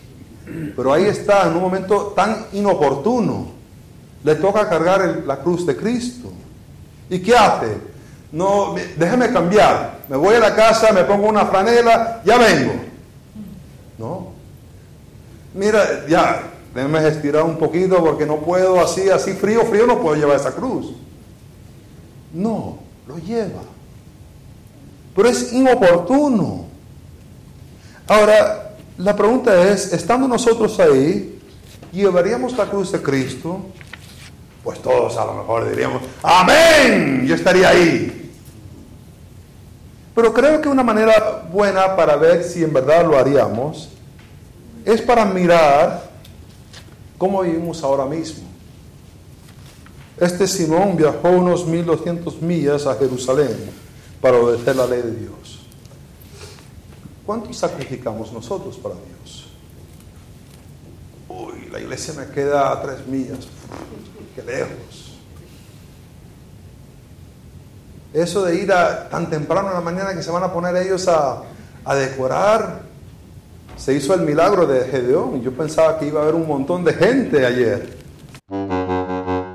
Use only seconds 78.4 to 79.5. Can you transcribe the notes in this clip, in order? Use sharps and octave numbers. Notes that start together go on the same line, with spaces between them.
G2
F#2
F#2
F#2
F#2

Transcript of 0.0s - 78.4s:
Pero ahí está, en un momento tan inoportuno. Le toca cargar la cruz de Cristo. ¿Y qué hace? No, déjeme cambiar. Me voy a la casa, me pongo una franela, ya vengo. No, mira, ya, déjeme estirar un poquito porque no puedo así, así frío, frío, no puedo llevar esa cruz. No, lo lleva. Pero es inoportuno. Ahora, la pregunta es, estando nosotros ahí, ¿llevaríamos la cruz de Cristo? Pues todos a lo mejor diríamos, amén, yo estaría ahí. Pero creo que una manera buena para ver si en verdad lo haríamos es para mirar cómo vivimos ahora mismo. Este Simón viajó unos 1200 millas a Jerusalén para obedecer la ley de Dios. ¿Cuánto sacrificamos nosotros para Dios? Uy, la iglesia me queda a tres millas. Qué lejos. Eso de ir a, tan temprano en la mañana que se van a poner ellos a, a decorar se hizo el milagro de Gedeón. Yo pensaba que iba a haber un montón de gente ayer.